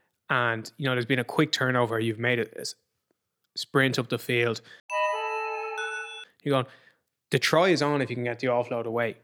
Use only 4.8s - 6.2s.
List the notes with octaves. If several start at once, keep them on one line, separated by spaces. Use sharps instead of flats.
D#5 G#5 B5 E7
A4 G#5
F#6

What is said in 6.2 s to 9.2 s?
You're going. The try is on if you can get the offload away.